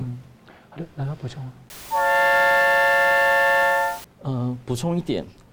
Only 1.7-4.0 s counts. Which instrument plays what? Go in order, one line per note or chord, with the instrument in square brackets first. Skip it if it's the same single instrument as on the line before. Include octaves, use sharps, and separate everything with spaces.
[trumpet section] C#5 F5 A5